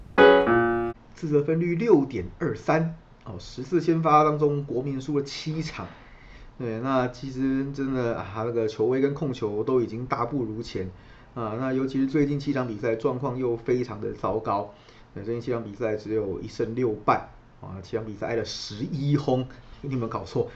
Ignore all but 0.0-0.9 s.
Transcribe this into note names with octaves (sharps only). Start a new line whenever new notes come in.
F#3 C#4 G#4 B4
A#2